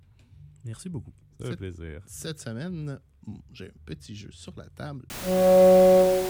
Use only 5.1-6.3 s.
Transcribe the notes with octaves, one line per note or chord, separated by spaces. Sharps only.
F#3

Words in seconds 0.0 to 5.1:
Merci beaucoup. Ça fait C'est- plaisir. Cette semaine, j'ai un petit jeu sur la table.